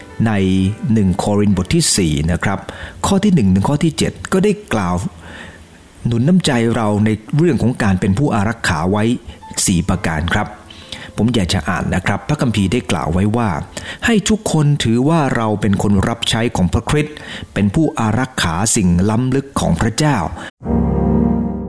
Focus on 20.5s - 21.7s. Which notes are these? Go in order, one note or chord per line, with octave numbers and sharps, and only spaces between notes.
C#2 G2 D#3 F3 G3 A#3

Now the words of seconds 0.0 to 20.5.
ใน 1 โครินธ์บทที่ 4 นะครับ ข้อที่ 1 ถึงข้อที่ 7 ก็ได้กล่าว หนุนน้ำใจเราในเรื่องของการเป็นผู้อารักขาไว้ 4 ประการครับ ผมอยากจะอ่านนะครับ พระคัมภีร์ได้กล่าวไว้ว่าให้ทุกคนถือว่าเราเป็นคนรับใช้ของพระคริสต์เป็นผู้อารักขาสิ่งล้ำลึกของพระเจ้า